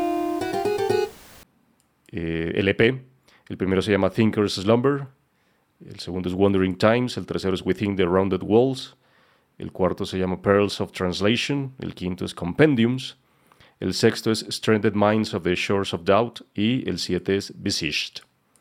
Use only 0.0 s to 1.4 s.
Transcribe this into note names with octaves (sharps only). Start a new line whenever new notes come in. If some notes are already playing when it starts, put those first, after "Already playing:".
Already playing: D#4 F4
E4 F#4
F4 G4
F#4 G#4
G4 A4
F#4 G#4